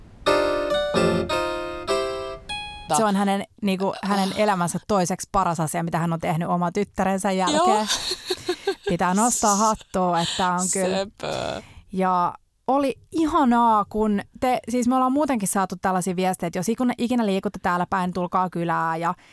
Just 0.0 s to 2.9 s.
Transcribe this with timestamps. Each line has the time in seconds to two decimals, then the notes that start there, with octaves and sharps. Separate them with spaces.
0.26 D4 D#4 F4 G4 A4 C5
0.70 D5 F#5
0.94 A1 F2 F4 G4 C5 A5
1.30 D#4 F4 C5
1.88 E4 G4 C5 G5
2.49 G#5